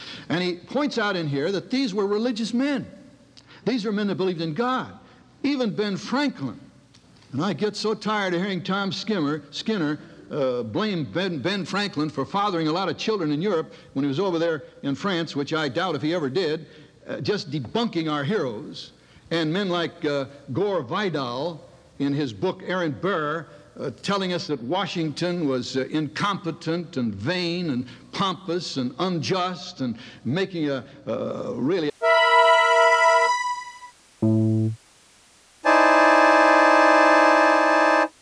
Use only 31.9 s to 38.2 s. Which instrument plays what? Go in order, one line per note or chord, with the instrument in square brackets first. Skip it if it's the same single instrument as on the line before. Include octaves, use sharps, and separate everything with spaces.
[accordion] A#4 E5 [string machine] B5
[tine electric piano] A2
[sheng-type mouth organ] D#4 E4 C5 D5 G#5 A5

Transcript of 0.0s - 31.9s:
And he points out in here that these were religious men. These were men that believed in God. Even Ben Franklin. And I get so tired of hearing Tom Skimmer, Skinner uh, blame ben, ben, Franklin for fathering a lot of children in Europe when he was over there in France, which I doubt if he ever did, uh, just debunking our heroes. And men like uh, Gore Vidal in his book Aaron Burr uh, telling us that Washington was uh, incompetent and vain and pompous and unjust and making a uh, really